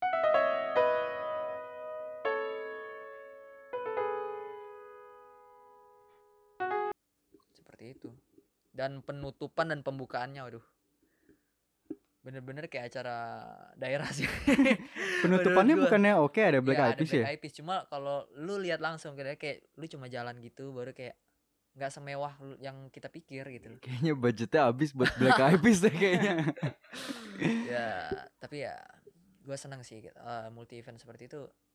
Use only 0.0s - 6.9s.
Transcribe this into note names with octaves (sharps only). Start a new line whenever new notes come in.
F#5
E5
D#5
C#5 E5
B4 D#5
A4 C#5
B4
A4
G#4 B4
F#4
G#4